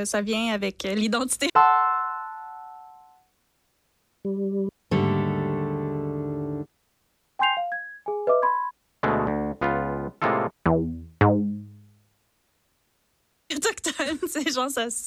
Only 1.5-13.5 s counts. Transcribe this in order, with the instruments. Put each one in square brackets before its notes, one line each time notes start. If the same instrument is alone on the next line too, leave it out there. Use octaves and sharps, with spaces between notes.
[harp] F#5 A5 C6 E6
[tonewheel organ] G3
[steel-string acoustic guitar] D#2 G#2 D3 G3 A3
[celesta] G5 G#5 C6 G6 C7 F7
F5
G#6
G#4 G#5
B4 D#5 E5 D6
B5 C6 G#6
[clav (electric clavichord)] D2 B2 G#3 A3
D2
C#2 B3 F4
A2 C3 G#3 A#3 F4 A4
[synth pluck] E2
G#2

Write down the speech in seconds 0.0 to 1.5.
Ça vient avec euh, l'identité